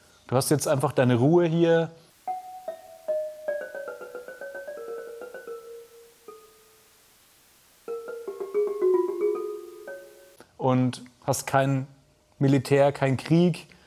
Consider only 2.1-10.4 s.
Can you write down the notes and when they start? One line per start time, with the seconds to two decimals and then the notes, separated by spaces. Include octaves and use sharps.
2.28 F#5
2.68 E5
3.08 D#5
3.48 D5
3.61 C5
3.75 C#5
3.88 B4
4.01 B4
4.15 B4
4.28 C5
4.41 C#5
4.55 C#5
4.68 D5
4.77 A#4
4.88 A#4
4.98 C5
5.07 B4
5.21 B4
5.34 C5
5.47 A#4
6.28 A4
7.88 A#4
8.08 B4
8.28 G4
8.40 G4
8.54 G#4
8.67 G4
8.82 F#4
8.94 F4
9.08 G4
9.21 G#4
9.35 A4
9.88 C#5